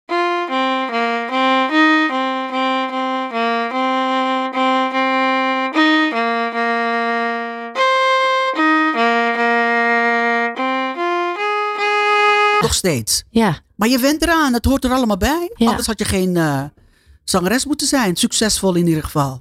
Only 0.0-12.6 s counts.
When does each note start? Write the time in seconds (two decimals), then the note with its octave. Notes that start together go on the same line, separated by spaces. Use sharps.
0.09 F4
0.50 C4
0.91 A#3
1.31 C4
1.71 D#4
2.12 C4
2.52 C4
2.91 C4
3.33 A#3
3.73 C4
4.54 C4
4.93 C4
5.74 D#4
6.14 A#3
6.54 A#3
7.76 C5
8.55 D#4
8.96 A#3
9.37 A#3
10.57 C4
10.97 F4
11.38 G#4
11.78 G#4